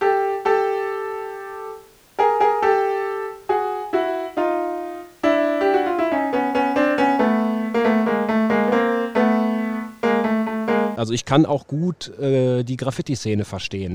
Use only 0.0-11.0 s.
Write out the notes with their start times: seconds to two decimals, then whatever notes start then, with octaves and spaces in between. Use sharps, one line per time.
0.01 G4 A4
0.45 G4 A4
2.19 G#4 A#4
2.40 G#4 A#4
2.62 G4 A4
3.49 F#4 G#4
3.93 E4 F#4
4.37 D#4 F4
5.23 D4 E4
5.61 G4
5.74 F#4
5.86 F4
5.98 E4
6.11 C#4 D#4
6.33 B3 C#4
6.55 B3 C#4
6.76 C4 D4
6.98 B3 C#4
7.19 A3 B3
7.74 A#3
7.84 A3 B3
8.06 G#3 A#3
8.29 A3
8.50 G#3 A#3
8.67 B3
8.72 A#3 C4
9.15 A3 B3
10.03 G#3 A#3
10.24 A3
10.46 A3
10.68 G#3 A#3